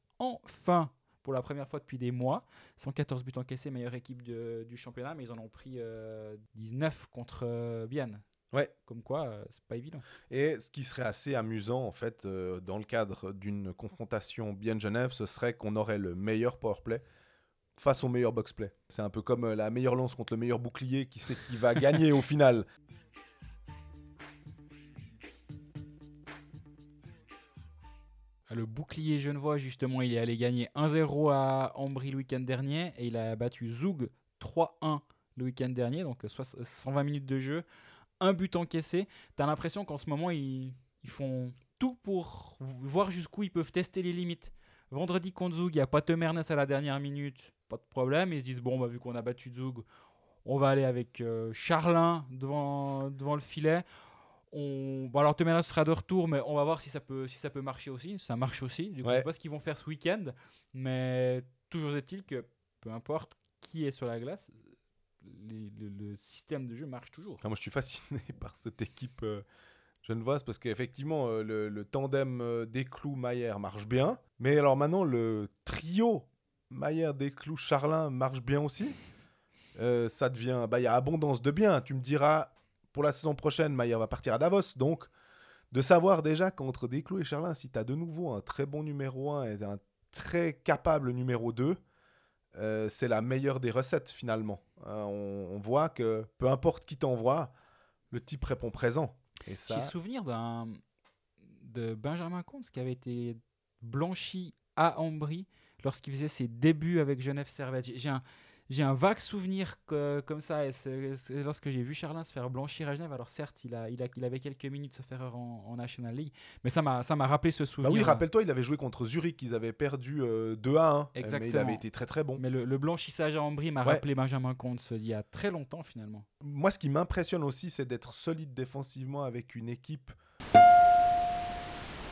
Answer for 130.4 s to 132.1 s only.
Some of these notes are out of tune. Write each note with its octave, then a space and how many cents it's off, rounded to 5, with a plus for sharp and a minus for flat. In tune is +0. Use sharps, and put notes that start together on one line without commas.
F5 +20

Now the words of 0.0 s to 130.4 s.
Enfin, pour la première fois depuis des mois, 114 buts encaissés, meilleure équipe de- du championnat, mais ils en ont pris euh, 19 contre euh, Bienne. Ouais. Comme quoi, euh, c'est pas évident. Et ce qui serait assez amusant, en fait, euh, dans le cadre d'une confrontation bien Genève, ce serait qu'on aurait le meilleur powerplay face au meilleur boxplay. C'est un peu comme euh, la meilleure lance contre le meilleur bouclier, qui sait qui va gagner au final. Le bouclier genevois, justement, il est allé gagner 1-0 à Ambry le week-end dernier et il a battu Zoug 3-1 le week-end dernier, donc soix- 120 minutes de jeu, un but encaissé. T'as l'impression qu'en ce moment, ils, font tout pour voir jusqu'où ils peuvent tester les limites. Vendredi contre Zoug, il n'y a pas Temernes à la dernière minute, pas de problème. Ils se disent, bon, bah, vu qu'on a battu Zoug, on va aller avec euh, Charlin devant le filet. On... Bon, alors Temernes sera de retour, mais on va voir si ça peut, si ça peut marcher aussi. Ça marche aussi. Du coup, Ouais. je sais pas ce qu'ils vont faire ce week-end, mais toujours est-il que peu importe qui est sur la glace, les- le, le système de jeu marche toujours. Ah, moi, je suis fasciné par cette équipe euh, genevoise parce qu'effectivement, euh, le, le tandem euh, Desclous-Maillère marche bien. Mais alors maintenant, le trio Maillère-Desclous-Charlin marche bien aussi. Euh, ça devient. bah, Il y a abondance de biens. Tu me diras, pour la saison prochaine, Maillère va partir à Davos. Donc, de savoir déjà qu'entre Desclous et Charlin, si tu as de nouveau un très bon numéro 1 et un très capable numéro 2, euh, c'est la meilleure des recettes finalement. Hein, on, voit que peu importe qui t'envoie, le type répond présent. Et ça, J'ai souvenir d'un de Benjamin Comte qui avait été blanchi à Ambry lorsqu'il faisait ses débuts avec Genève Servette. J'ai un, j'ai un vague souvenir que- comme ça. Et lorsque j'ai vu Charlin se faire blanchir à Genève, alors certes, il, a, il, a, il avait quelques minutes sauf erreur en, en National League, mais ça m'a rappelé ce bah souvenir. oui, rappelle-toi, il avait joué contre Zurich, ils avaient perdu euh, 2 à 1, mais il Exactement. avait été très très bon. Mais le, le blanchissage à Ambry m'a Ouais. rappelé Benjamin Comte il y a très longtemps finalement. Moi, ce qui m'impressionne aussi, c'est d'être solide défensivement avec une équipe